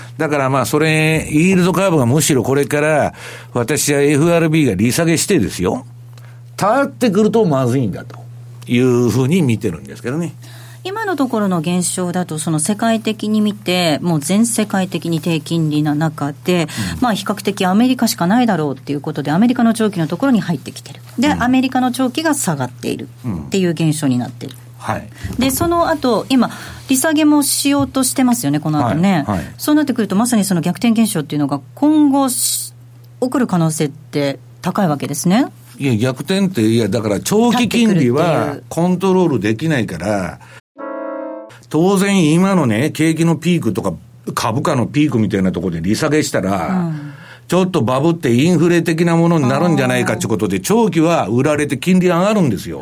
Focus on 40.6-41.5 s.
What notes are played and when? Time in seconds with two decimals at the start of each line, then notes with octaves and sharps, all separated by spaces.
40.78 A3 C#4 D#4 E4 C5 C#5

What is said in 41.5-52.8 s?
当然今のね、景気のピークとか、株価のピークみたいなところで利下げしたら、うんちょっとバブってインフレ的なものになるんじゃないかということで、長期は売られて金利上がるんですよ。